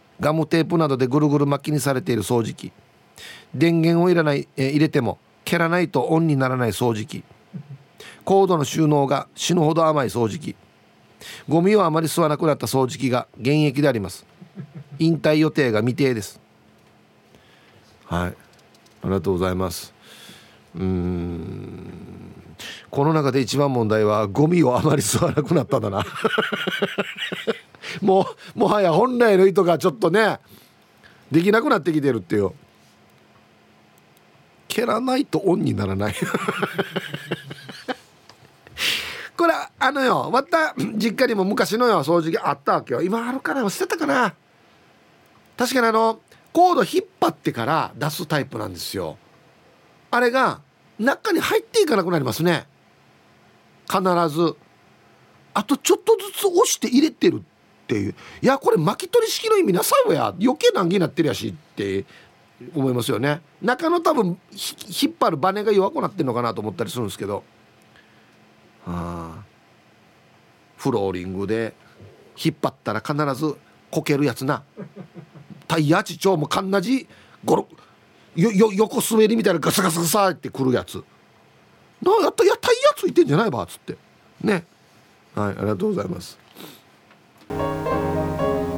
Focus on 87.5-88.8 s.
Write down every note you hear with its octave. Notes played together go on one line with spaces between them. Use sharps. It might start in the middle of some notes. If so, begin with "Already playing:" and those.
Already playing: F#2 D#3 G#3
C#5
C5
F2 D#3 G#3 C#5
D#5
F2 C#3 G#3 C#5
D#5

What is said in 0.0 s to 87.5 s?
ガムテープなどでぐるぐる巻きにされている掃除機。電源を入れない、え入れても蹴らないとオンにならない掃除機。コードの収納が死ぬほど甘い掃除機。ゴミをあまり吸わなくなった掃除機が現役であります。引退予定が未定です。はい。ありがとうございます。うん。この中で一番問題はゴミをあまり吸わなくなったんだな。もうもはや本来の意図がちょっとねできなくなってきてるっていう。蹴らないとオンにならない。これあのよまた実家にも昔のよ掃除機あったわけよ。今あるかな捨てたかな。確かにあのコード引っ張ってから出すタイプなんですよ。あれが中に入っていかなくなりますね。必ずあとちょっとずつ押して入れてるっていう。いやこれ巻き取り式の意味なさいわや。余計難儀になってるやしって思いますよね。中の多分引っ張るバネが弱くなってるのかなと思ったりするんですけど。あフローリングで引っ張ったら必ずこけるやつな。タイヤ地長もかんなじゴロよよ横滑りみたいなガサガサガサってくるやつ。なやったやタイヤついてんじゃないばっつって。ね。はいありがとうございます。